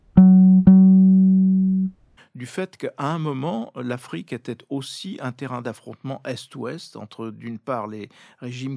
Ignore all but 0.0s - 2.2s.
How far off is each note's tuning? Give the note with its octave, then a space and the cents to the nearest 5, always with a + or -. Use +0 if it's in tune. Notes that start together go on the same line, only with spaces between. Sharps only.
F#3 +15
F#3 +40